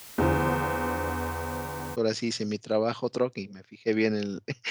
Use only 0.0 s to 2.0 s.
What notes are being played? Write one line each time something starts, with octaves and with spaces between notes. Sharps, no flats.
E2 D3 F3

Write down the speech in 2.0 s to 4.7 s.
Ahora sí hice mi trabajo, Troc, y me fijé bien el,